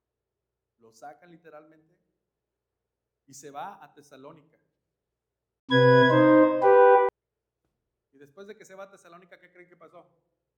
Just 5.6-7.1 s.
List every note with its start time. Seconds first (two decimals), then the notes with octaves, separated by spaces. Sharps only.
5.71 C3 B4 G#6
6.11 D#4 C5
6.63 G4 B4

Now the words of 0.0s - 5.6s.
Lo sacan literalmente y se va a Tesalónica.